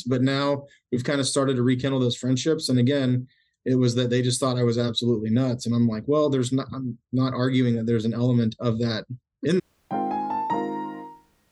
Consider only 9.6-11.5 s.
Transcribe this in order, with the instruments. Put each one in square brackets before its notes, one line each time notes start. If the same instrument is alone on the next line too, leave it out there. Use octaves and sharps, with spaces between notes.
[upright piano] D#3 G#3 C4 F4 A#4 [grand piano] G5
[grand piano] G#5
A5
[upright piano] D#3 G#3 C4 F4 A#4 [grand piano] A#5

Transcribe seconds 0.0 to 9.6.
But now we've kind of started to rekindle those friendships. And again, it was that they just thought I was absolutely nuts. And I'm like, well, there's not, I'm not arguing that there's an element of that in